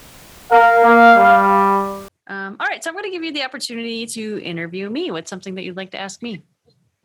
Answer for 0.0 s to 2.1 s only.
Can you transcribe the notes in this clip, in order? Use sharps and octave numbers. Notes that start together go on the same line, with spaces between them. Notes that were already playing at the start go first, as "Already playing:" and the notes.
A#4 F5
A#3
G3